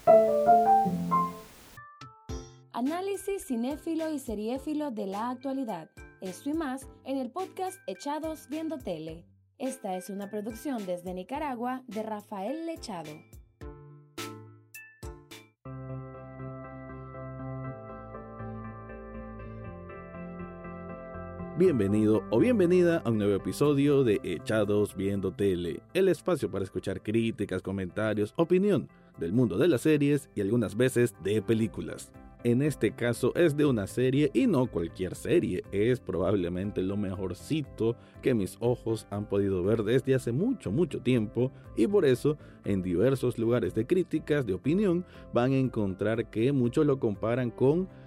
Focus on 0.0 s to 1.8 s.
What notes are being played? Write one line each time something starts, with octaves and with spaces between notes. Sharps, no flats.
A3 E5
D5
A3 F5
G5
F2
C6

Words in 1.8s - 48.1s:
Análisis cinéfilo y seriéfilo de la actualidad. Esto y más en el podcast Echados Viendo Tele. Esta es una producción desde Nicaragua de Rafael Lechado. Bienvenido o bienvenida a un nuevo episodio de Echados Viendo Tele, el espacio para escuchar críticas, comentarios, opinión del mundo de las series y algunas veces de películas. En este caso es de una serie y no cualquier serie, es probablemente lo mejorcito que mis ojos han podido ver desde hace mucho, mucho tiempo y por eso en diversos lugares de críticas, de opinión, van a encontrar que muchos lo comparan con